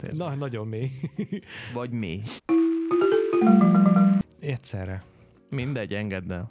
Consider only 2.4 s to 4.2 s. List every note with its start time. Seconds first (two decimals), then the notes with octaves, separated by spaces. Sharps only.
2.49 E4
2.91 F4
3.01 G4
3.12 A4
3.33 F4
3.41 A3
3.47 G3
3.61 F3
3.75 G3
3.86 F3
3.96 G3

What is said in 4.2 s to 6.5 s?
Egyszerre. Mindegy, engedd el.